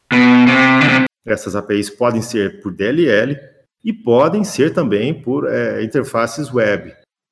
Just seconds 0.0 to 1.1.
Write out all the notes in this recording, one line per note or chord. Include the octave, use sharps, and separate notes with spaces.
B2
C3
D3
C3